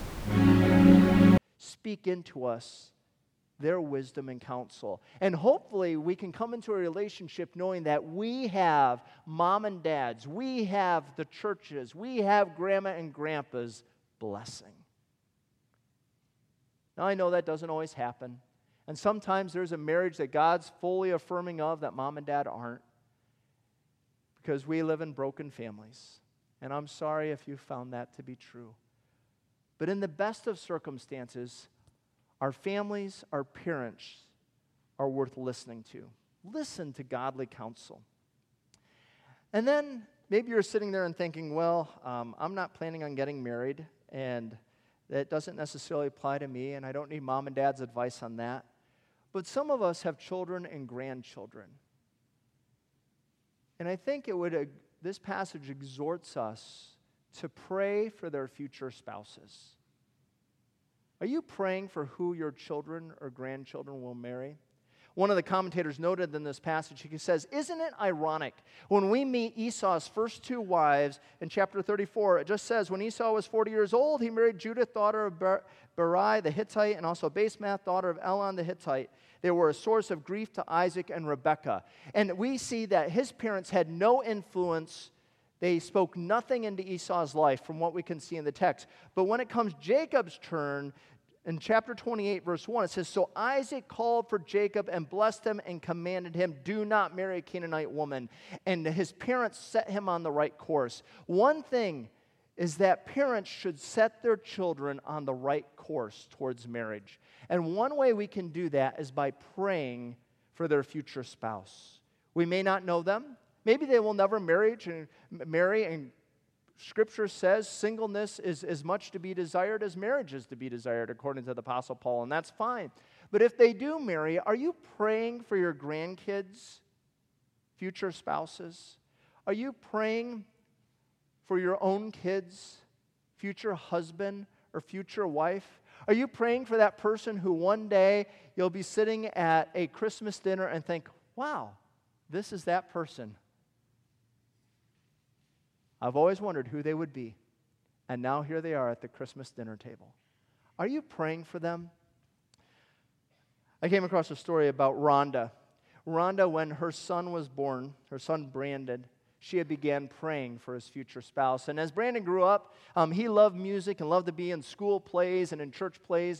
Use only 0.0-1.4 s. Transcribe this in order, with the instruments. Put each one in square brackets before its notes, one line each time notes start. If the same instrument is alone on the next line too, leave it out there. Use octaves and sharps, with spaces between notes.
[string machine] G#2 F#3 C#4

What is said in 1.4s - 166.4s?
speak into us their wisdom and counsel. And hopefully, we can come into a relationship knowing that we have mom and dads, we have the churches, we have grandma and grandpa's blessing. Now, I know that doesn't always happen. And sometimes there's a marriage that God's fully affirming of that mom and dad aren't because we live in broken families. And I'm sorry if you found that to be true. But in the best of circumstances, our families, our parents are worth listening to. Listen to godly counsel. And then maybe you're sitting there and thinking, well, um, I'm not planning on getting married, and that doesn't necessarily apply to me, and I don't need mom and dad's advice on that. But some of us have children and grandchildren. And I think it would, uh, this passage exhorts us to pray for their future spouses. Are you praying for who your children or grandchildren will marry? One of the commentators noted in this passage, he says, Isn't it ironic when we meet Esau's first two wives in chapter 34? It just says, When Esau was 40 years old, he married Judith, daughter of Beeri the Hittite, and also Basemath, daughter of Elon the Hittite. They were a source of grief to Isaac and Rebekah. And we see that his parents had no influence They spoke nothing into Esau's life from what we can see in the text. But when it comes Jacob's turn, in chapter 28, verse 1, it says So Isaac called for Jacob and blessed him and commanded him, Do not marry a Canaanite woman. And his parents set him on the right course. One thing is that parents should set their children on the right course towards marriage. And one way we can do that is by praying for their future spouse. We may not know them. Maybe they will never marry and marry and Scripture says singleness is as much to be desired as marriage is to be desired, according to the Apostle Paul, and that's fine. But if they do marry, are you praying for your grandkids, future spouses? Are you praying for your own kids, future husband or future wife? Are you praying for that person who one day you'll be sitting at a Christmas dinner and think, wow, this is that person? I've always wondered who they would be. And now here they are at the Christmas dinner table. Are you praying for them? I came across a story about Rhonda. Rhonda, when her son was born, her son Brandon, she had began praying for his future spouse. And as Brandon grew up, um, he loved music and loved to be in school plays and in church plays.